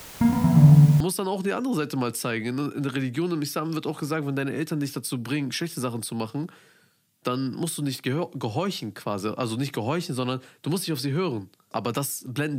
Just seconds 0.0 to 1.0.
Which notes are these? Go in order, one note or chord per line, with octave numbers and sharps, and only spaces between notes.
A#3
B3
E3
D3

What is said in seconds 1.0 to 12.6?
muss dann auch die andere Seite mal zeigen. In, in der Religion im Islam wird auch gesagt, wenn deine Eltern dich dazu bringen, schlechte Sachen zu machen, dann musst du nicht gehorchen quasi. Also nicht gehorchen, sondern du musst nicht auf sie hören. Aber das blenden